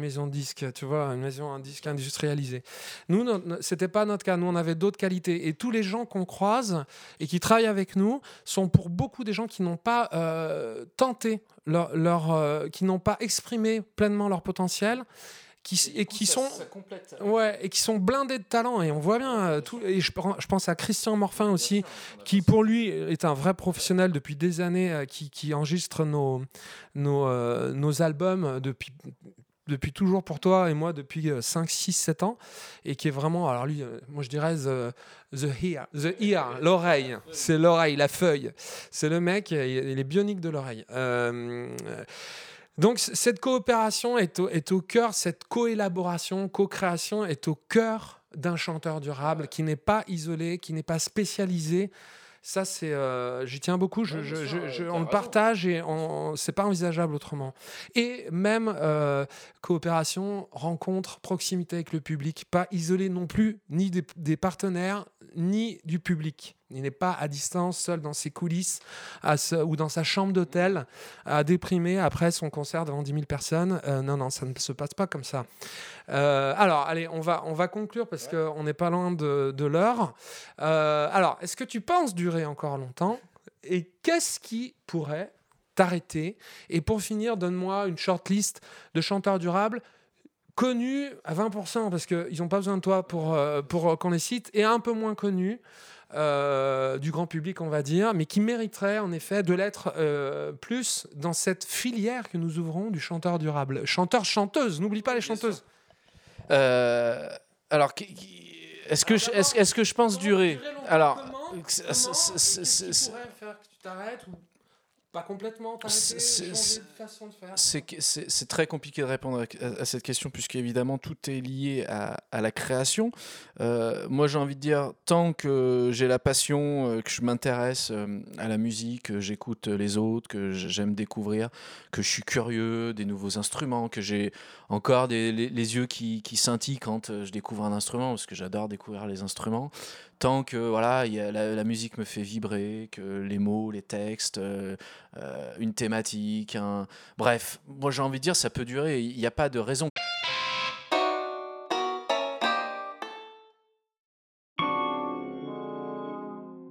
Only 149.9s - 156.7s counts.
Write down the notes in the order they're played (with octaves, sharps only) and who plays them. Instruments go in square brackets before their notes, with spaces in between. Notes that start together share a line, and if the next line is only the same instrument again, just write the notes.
[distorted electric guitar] F5
E4 C5
[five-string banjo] D4 D#4 F#4 C5 E5
B3 F#4 A#4
C#4 A#4 E5 A5
A#3 D4 G4 C5 D#5
A4
[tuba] C#2 [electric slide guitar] F3 C4 F#4 [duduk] D4 [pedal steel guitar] C#6
[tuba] D3 [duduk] G#3